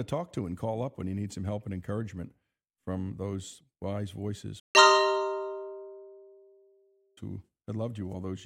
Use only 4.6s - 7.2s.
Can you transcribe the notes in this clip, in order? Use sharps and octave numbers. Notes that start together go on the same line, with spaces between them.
G4 D#5 A#5 C6 D#6 F6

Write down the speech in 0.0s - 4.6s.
to talk to and call up when you need some help and encouragement from those wise voices